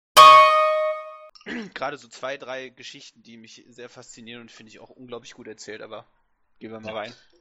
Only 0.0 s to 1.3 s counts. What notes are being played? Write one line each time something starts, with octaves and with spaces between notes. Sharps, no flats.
D#5 C#6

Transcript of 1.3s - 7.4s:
gerade so zwei, drei Geschichten, die mich sehr faszinieren und finde ich auch unglaublich gut erzählt, aber gehen wir mal rein.